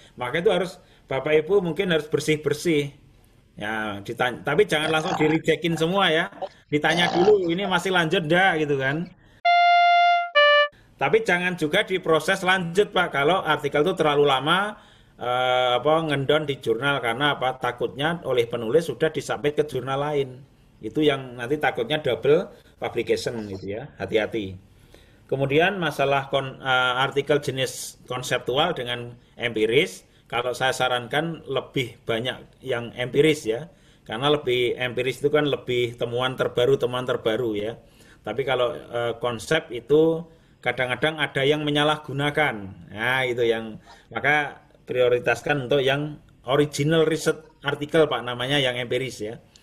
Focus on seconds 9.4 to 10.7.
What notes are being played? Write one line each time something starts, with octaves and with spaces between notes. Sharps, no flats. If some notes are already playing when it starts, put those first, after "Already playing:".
F5
D5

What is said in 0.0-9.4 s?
Maka itu harus Bapak Ibu mungkin harus bersih-bersih Ya, ditanya, tapi jangan langsung di rejectin semua ya. Ditanya dulu ini masih lanjut dah gitu kan.